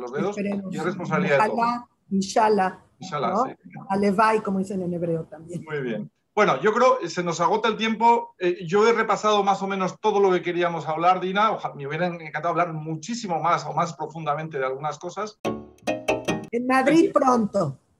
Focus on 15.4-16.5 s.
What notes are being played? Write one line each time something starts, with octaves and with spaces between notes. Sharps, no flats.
D2 A2
A#3 C4 D#4
C4 D#4 E4 G4 A4
A1 D#3 G#3 A#4 D6 D#6